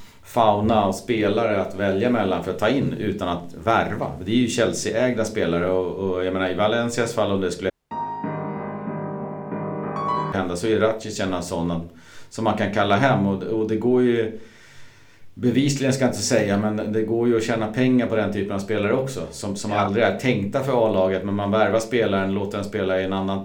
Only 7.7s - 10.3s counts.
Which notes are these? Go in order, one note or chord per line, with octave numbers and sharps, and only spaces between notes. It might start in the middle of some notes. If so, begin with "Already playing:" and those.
G#1 A#5
G#2 D#3 G3
G#1
G#2 D#3 G3
G#1
G#2 D#3 G3
G#1
C#6
B5
D#3 G3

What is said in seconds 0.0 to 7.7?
fauna av spelare att välja mellan för att ta in utan att värva. Det är ju Chelsea-ägda spelare och, och, jag menar i Valencias fall om det skulle